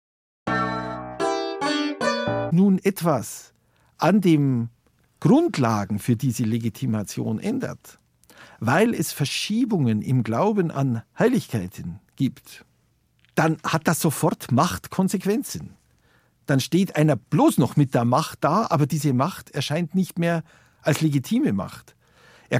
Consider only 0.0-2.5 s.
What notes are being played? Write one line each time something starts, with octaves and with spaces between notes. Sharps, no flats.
B1 A3
E4 G4 A#4 G5
C#4 D4
A#3 B4 C#5 D5
A#1